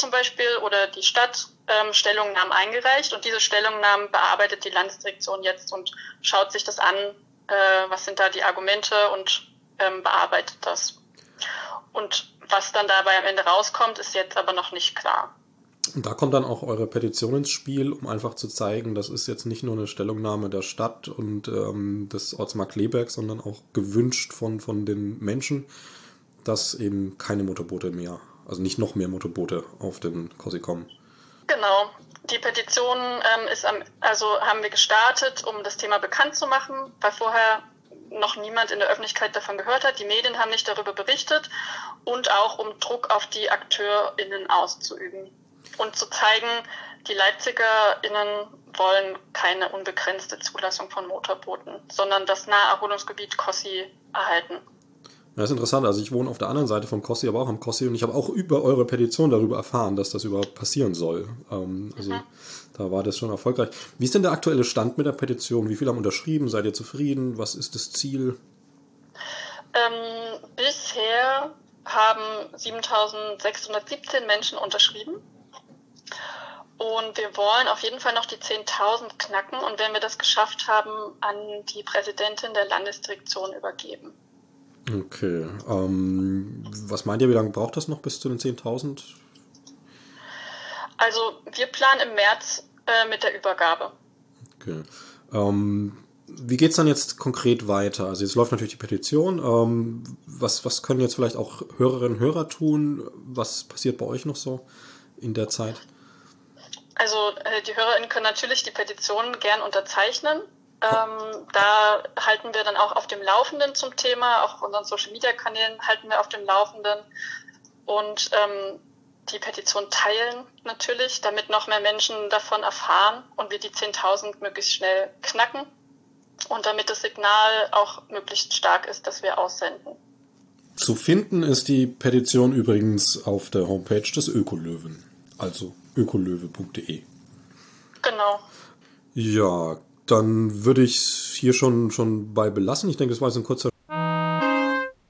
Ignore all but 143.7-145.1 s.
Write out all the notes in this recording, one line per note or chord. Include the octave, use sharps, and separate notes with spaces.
E3 D#4
C#4 C5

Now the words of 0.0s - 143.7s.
zum Beispiel oder die Stadt ähm, Stellungnahmen eingereicht und diese Stellungnahmen bearbeitet die Landesdirektion jetzt und schaut sich das an, äh, was sind da die Argumente und ähm, bearbeitet das. Und was dann dabei am Ende rauskommt, ist jetzt aber noch nicht klar. Und da kommt dann auch eure Petition ins Spiel, um einfach zu zeigen, das ist jetzt nicht nur eine Stellungnahme der Stadt und ähm, des Ortsmark Leberg, sondern auch gewünscht von, von den Menschen, dass eben keine Motorboote mehr, also nicht noch mehr Motorboote auf den Kossi kommen. Genau. Die Petition ähm, ist am, also haben wir gestartet, um das Thema bekannt zu machen, weil vorher noch niemand in der Öffentlichkeit davon gehört hat. Die Medien haben nicht darüber berichtet und auch um Druck auf die AkteurInnen auszuüben und zu zeigen, die LeipzigerInnen wollen keine unbegrenzte Zulassung von Motorbooten, sondern das Naherholungsgebiet Kossi erhalten. Das ist interessant. Also ich wohne auf der anderen Seite vom Kossi, aber auch am Kossi und ich habe auch über eure Petition darüber erfahren, dass das überhaupt passieren soll. Ähm, also mhm. da war das schon erfolgreich. Wie ist denn der aktuelle Stand mit der Petition? Wie viele haben unterschrieben? Seid ihr zufrieden? Was ist das Ziel? Ähm, bisher haben 7617 Menschen unterschrieben. Und wir wollen auf jeden Fall noch die 10.000 knacken und wenn wir das geschafft haben, an die Präsidentin der Landesdirektion übergeben. Okay. Ähm, was meint ihr, wie lange braucht das noch bis zu den 10.000? Also wir planen im März äh, mit der Übergabe. Okay. Ähm, wie es dann jetzt konkret weiter? Also jetzt läuft natürlich die Petition. Ähm, was, was können jetzt vielleicht auch Hörerinnen und Hörer tun? Was passiert bei euch noch so in der Zeit? Also äh, die HörerInnen können natürlich die Petition gern unterzeichnen. Ähm, da halten wir dann auch auf dem Laufenden zum Thema, auch auf unseren Social Media Kanälen halten wir auf dem Laufenden und ähm, die Petition teilen natürlich, damit noch mehr Menschen davon erfahren und wir die 10.000 möglichst schnell knacken und damit das Signal auch möglichst stark ist, dass wir aussenden. Zu finden ist die Petition übrigens auf der Homepage des Ökolöwen, also ökolöwe.de. Genau. Ja, dann würde ich es hier schon, schon bei belassen. Ich denke, das war jetzt ein kurzer,